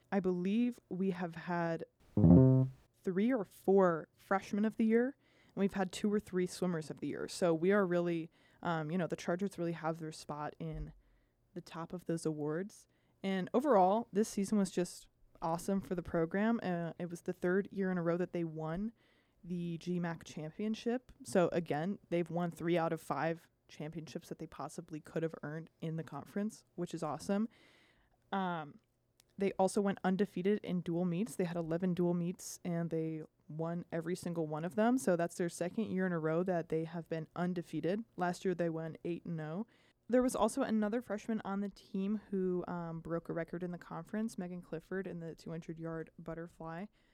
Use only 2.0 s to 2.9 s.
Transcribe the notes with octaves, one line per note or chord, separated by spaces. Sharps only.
G#2
E2
F2
C3